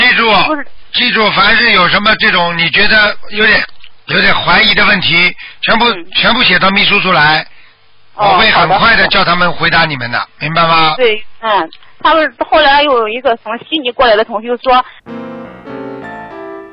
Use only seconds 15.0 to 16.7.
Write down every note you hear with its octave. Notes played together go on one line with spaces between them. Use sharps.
A#2 E3 A#3 C4
B1
C3 A3 C#4 A4
A1 A3 F5 A5 A6
E4 G4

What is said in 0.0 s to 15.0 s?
记住记住，凡是有什么这种你觉得有点有点怀疑的问题，全部、全部写到秘书处来，我会很快的。叫他们回答你们的，明白吗？对，嗯，他们后来又有一个从悉尼过来的同学说，